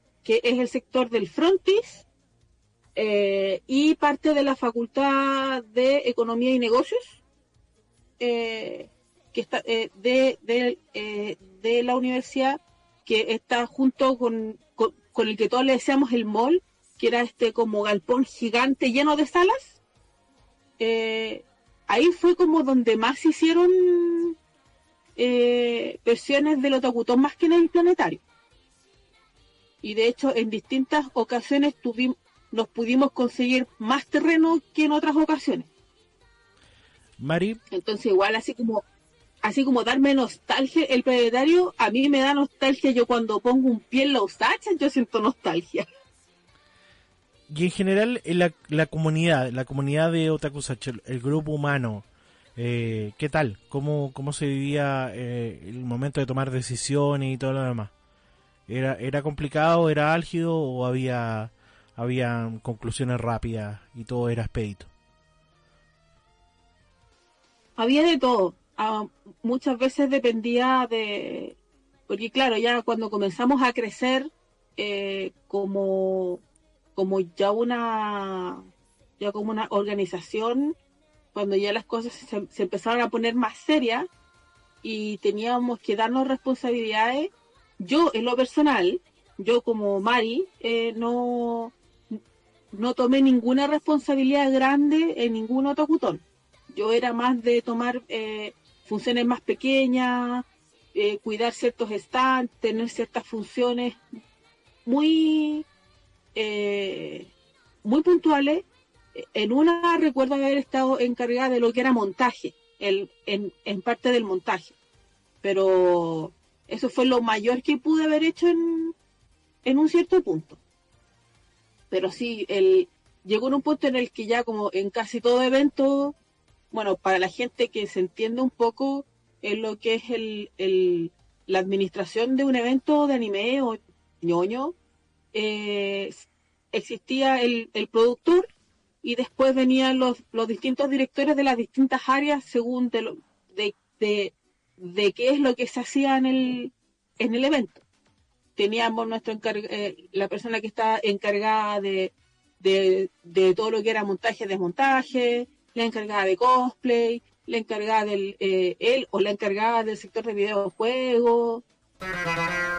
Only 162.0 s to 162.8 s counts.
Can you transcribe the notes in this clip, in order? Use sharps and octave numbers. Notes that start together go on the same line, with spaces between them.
F#3
F3
E3
E3
F3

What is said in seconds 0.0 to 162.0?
que es el sector del frontis, eh, y parte de la facultad de economía y negocios, eh, que está eh, de, de, de la universidad que está junto con, con, el que todos le decíamos el mall, que era este como galpón gigante lleno de salas. Ahí fue como donde más se hicieron versiones del Otakutón más que en el planetario. Y de hecho en distintas ocasiones tuvimos, nos pudimos conseguir más terreno que en otras ocasiones. Mari. Entonces igual así como así como darme nostalgia, el planetario a mí me da nostalgia, yo cuando pongo un pie en la Usacha, yo siento nostalgia. Y en general la, la comunidad, la comunidad de Otakusachi, el grupo humano, eh, ¿qué tal? ¿Cómo, cómo se vivía eh, el momento de tomar decisiones y todo lo demás? ¿Era, era complicado, era álgido o había, había conclusiones rápidas y todo era expedito? Había de todo Ah, muchas veces dependía de, porque claro, ya cuando comenzamos a crecer eh, como, como ya una, ya como una organización, cuando ya las cosas se, empezaron a poner más serias y teníamos que darnos responsabilidades, yo en lo personal, yo como Mari, eh, no, no tomé ninguna responsabilidad grande en ningún otro cutón. Yo era más de tomar eh, funciones más pequeñas, eh, cuidar ciertos stands, tener ciertas funciones muy, eh, muy puntuales. En una recuerdo haber estado encargada de lo que era montaje, en, en parte del montaje. Pero eso fue lo mayor que pude haber hecho en, en un cierto punto. Pero sí, el, llegó en un punto en el que ya como en casi todo evento bueno, para la gente que se entiende un poco en lo que es el, la administración de un evento de anime o ñoño, eh, existía el, productor y después venían los, los distintos directores de las distintas áreas según de, de, de, qué es lo que se hacía en el, en el evento. Teníamos nuestro eh, la persona que está encargada de, de, de todo lo que era montaje, desmontaje, la encargada de cosplay, la encargada del, eh, él o la encargada del sector de videojuegos,